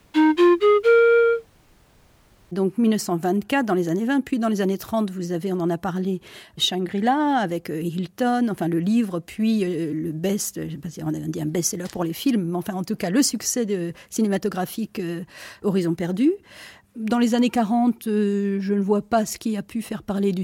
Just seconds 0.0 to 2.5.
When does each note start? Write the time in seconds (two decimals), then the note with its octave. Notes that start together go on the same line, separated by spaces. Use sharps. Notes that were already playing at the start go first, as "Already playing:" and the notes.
0.14 D#4
0.37 F4
0.61 G#4
0.83 A#4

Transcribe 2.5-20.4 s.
Donc 1924, dans les années 20, puis dans les années 30, vous avez, on en a parlé, Shangri-La avec euh, Hilton, enfin le livre, puis euh, le best, je sais pas si on a dit un best-seller pour les films, mais enfin en tout cas le succès cinématographique euh, Horizon perdu. Dans les années 40, je ne vois pas ce qui a pu faire parler du